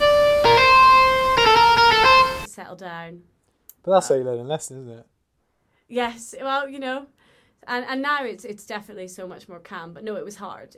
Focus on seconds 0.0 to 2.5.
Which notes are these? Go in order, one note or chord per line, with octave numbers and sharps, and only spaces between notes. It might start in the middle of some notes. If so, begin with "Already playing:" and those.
Already playing: D5
A#4
C5
A#4
A4
A#4
A#4
A4
C5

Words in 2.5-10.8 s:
settle down. But that's how you learn a lesson, isn't it? Yes, well, you know, and and now it's it's definitely so much more calm. But no, it was hard.